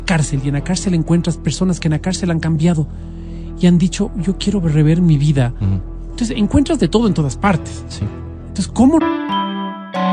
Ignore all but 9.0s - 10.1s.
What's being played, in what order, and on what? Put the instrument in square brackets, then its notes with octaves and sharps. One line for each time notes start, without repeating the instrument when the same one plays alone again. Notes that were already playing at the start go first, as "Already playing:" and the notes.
[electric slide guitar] D4 [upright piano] E4
[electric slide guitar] G3 [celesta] B5 G7
[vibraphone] F#3 F#5 C6 [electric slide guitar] D4 C#5